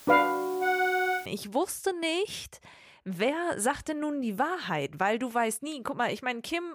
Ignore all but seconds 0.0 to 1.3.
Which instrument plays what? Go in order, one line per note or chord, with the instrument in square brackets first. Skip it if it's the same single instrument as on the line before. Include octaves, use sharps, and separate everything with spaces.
[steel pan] D4 B4 F5 [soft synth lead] F#4
[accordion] F#5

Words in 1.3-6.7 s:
Ich wusste nicht, wer sagt denn nun die Wahrheit, weil du weißt nie, guck mal, ich meine, Kim